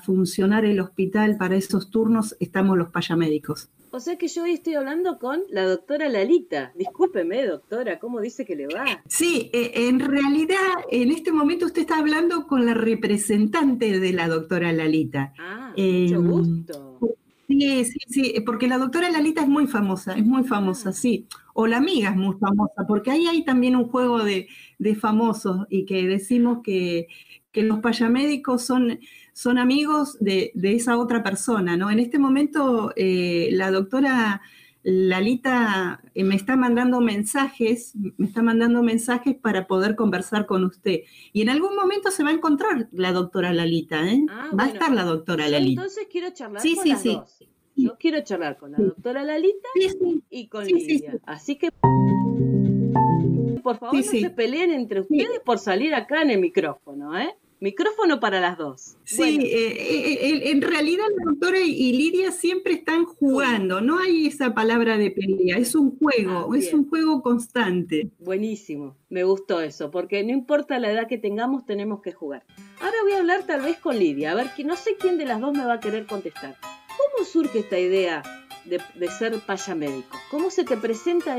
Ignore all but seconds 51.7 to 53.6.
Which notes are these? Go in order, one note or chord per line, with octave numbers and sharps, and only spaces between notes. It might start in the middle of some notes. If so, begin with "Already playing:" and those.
C3 A#5
G3
C3
A#3
C3
G3
C3
A#3
C3 A5
E3
C3
A#3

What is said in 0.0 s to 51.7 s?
funcionar el hospital para esos turnos, estamos los payamédicos. O sea que yo hoy estoy hablando con la doctora Lalita. Discúlpeme, doctora, ¿cómo dice que le va? Sí, eh, en realidad en este momento usted está hablando con la representante de la doctora Lalita. Ah, mucho em, gusto. Sí, sí, sí, porque la doctora Lalita es muy famosa, es muy famosa, sí. O la amiga es muy famosa, porque ahí hay también un juego de, de famosos y que decimos que que los payamédicos son, son amigos de, esa otra persona, ¿no? En este momento eh, la doctora Lalita eh, me está mandando mensajes, me está mandando mensajes para poder conversar con usted. Y en algún momento se va a encontrar la doctora Lalita, ¿eh? Ah, va a estar la doctora Lalita. Entonces quiero charlar con sí, las sí. dos. Yo quiero charlar con la doctora Lalita y con Lidia. Así que